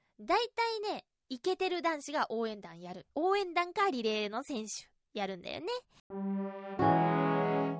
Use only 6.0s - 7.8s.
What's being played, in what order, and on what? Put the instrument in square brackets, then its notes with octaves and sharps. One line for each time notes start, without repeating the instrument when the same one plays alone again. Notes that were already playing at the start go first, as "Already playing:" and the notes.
[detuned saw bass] G3
[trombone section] B2 F#3 G#3 [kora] E3 F#4 [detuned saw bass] C#4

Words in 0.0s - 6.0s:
だいたいね、イケてる男子が応援団やる。応援団かリレーの選手、やるんだよね。